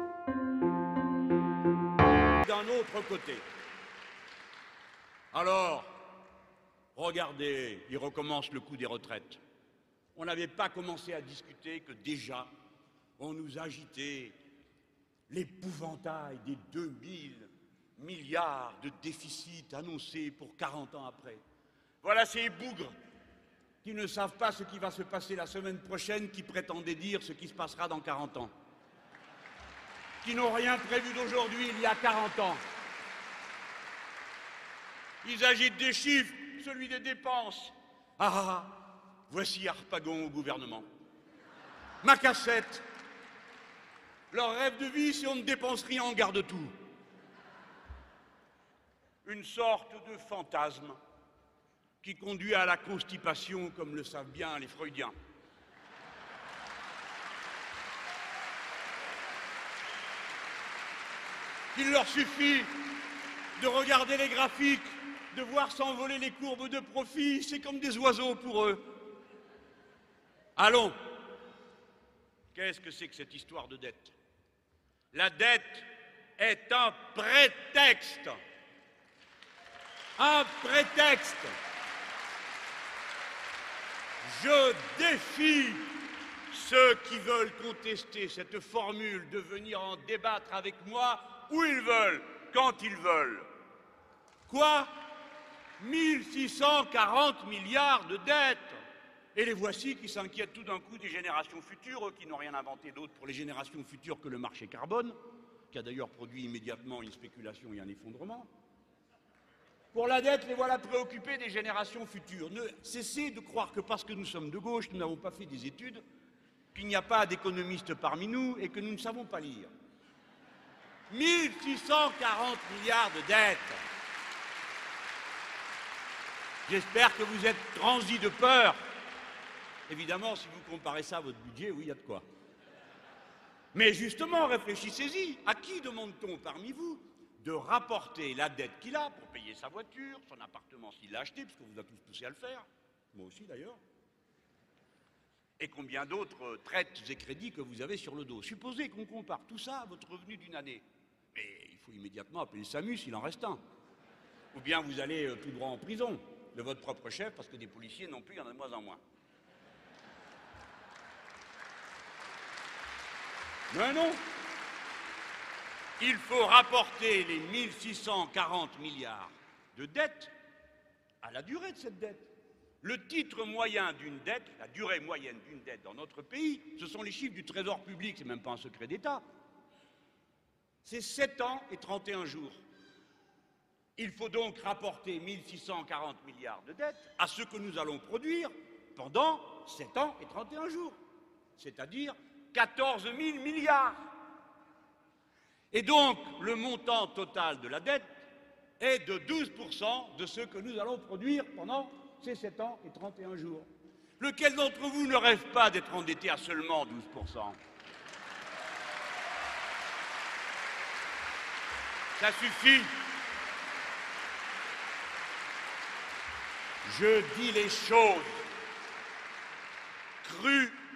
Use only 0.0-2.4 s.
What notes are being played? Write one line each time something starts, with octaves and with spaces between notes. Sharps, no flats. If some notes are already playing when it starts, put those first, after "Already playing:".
Already playing: F4
C4
F3
C4
F3
F3
D2